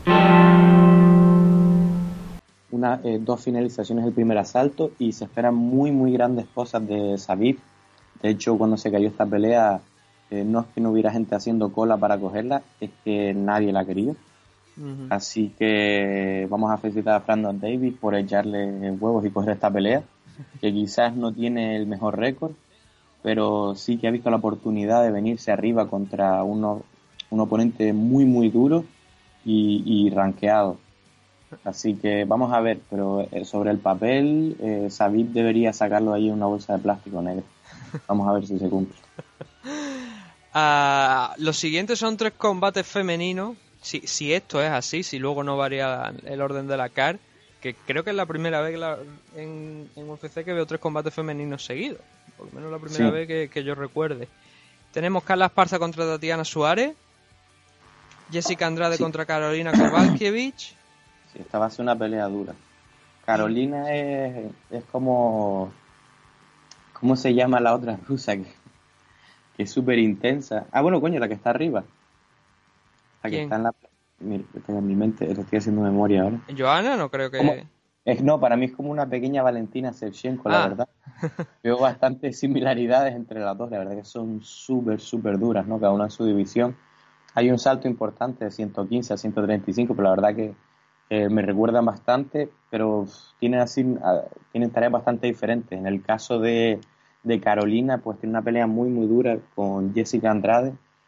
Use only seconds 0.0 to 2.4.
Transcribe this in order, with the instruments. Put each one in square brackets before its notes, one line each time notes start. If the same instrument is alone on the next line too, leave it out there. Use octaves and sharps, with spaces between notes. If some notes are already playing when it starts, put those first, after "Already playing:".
[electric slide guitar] F3 G3 A4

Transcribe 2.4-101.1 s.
una, eh, dos finalizaciones del primer asalto y se esperan muy, muy grandes cosas de Sabib. De hecho, cuando se cayó esta pelea, eh, no es que no hubiera gente haciendo cola para cogerla, es que nadie la quería. Uh -huh. Así que vamos a felicitar a Brandon Davis por echarle huevos y coger esta pelea, que quizás no tiene el mejor récord, pero sí que ha visto la oportunidad de venirse arriba contra uno, un oponente muy, muy duro y, y ranqueado. Así que vamos a ver, pero sobre el papel, eh, debería sacarlo ahí en una bolsa de plástico negro. Vamos a ver si se cumple. Uh, los siguientes son tres combates femeninos. Si, si esto es así, si luego no varía el orden de la CAR, que creo que es la primera vez la, en, en UFC que veo tres combates femeninos seguidos. Por lo menos la primera sí. vez que, que, yo recuerde. Tenemos Carla Esparza contra Tatiana Suárez. Jessica Andrade sí. contra Carolina Kovalkiewicz. Sí, esta va a ser una pelea dura. Carolina es, es como ¿Cómo se llama la otra rusa que, que es súper intensa? Ah, bueno, coño, la que está arriba. La que está en la. Mira, tengo en mi mente, lo estoy haciendo memoria ahora. ¿Joana? No creo que. ¿Cómo? Es, no, para mí es como una pequeña Valentina Shevchenko, ah. la verdad. Veo bastantes similaridades entre las dos, la verdad que son súper, súper duras, ¿no? Cada una en su división. Hay un salto importante de 115 a 135, pero la verdad que eh, me recuerdan bastante, pero tienen así tienen tareas bastante diferentes. En el caso de, de, Carolina, pues tiene una pelea muy muy dura con Jessica Andrade,